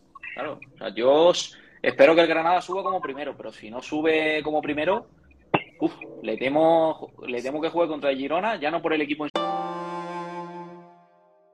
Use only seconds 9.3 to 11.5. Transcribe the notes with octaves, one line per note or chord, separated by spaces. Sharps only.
F3 E4 G4 C5 D5 D#5 F5